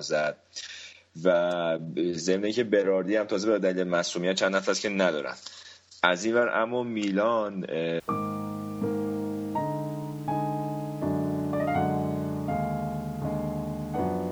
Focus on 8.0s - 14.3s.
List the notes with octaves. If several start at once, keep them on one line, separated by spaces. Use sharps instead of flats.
G#2 D#3 A#3 D6
G#2 D#3 A#3
D3 G#3 D#4 A#5
D3 G#3 D#4 G#5
F#2 D3 G#3 D4
D5
D#5
F5
F#2 D3 G#3 D4 F#5
D#2 D3 G#3 F5
D#2 D3 G#3
F#2 F3 B3 D4 F#5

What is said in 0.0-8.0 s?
زد. و ضمن که براردی هم تازه به دلیل مسئولیت چند نفر که ندارن. از این ور اما میلان